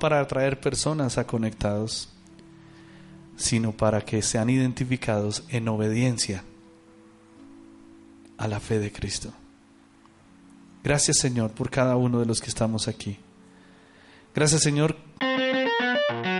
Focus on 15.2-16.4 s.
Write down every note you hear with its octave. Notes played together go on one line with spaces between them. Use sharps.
C4
C4
C4
A#4
B3
D5
A#2
F#3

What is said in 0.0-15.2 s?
para atraer personas a conectados, sino para que sean identificados en obediencia a la fe de Cristo. Gracias Señor por cada uno de los que estamos aquí. Gracias Señor